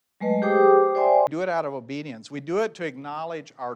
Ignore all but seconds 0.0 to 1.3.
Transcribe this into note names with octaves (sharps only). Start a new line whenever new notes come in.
F#3 G#3 A3 B4 D#5
G4 G#4 C5 G5 D6 D#6
C5 D5 E5 G5 G#5 C6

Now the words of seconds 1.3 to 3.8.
do it out of obedience. We do it to acknowledge our